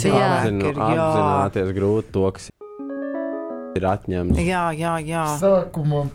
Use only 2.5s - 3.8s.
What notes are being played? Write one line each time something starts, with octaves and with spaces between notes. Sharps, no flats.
G#4
C#4
C#5
C#4
D5
E4 E5
G#4
B3 C#5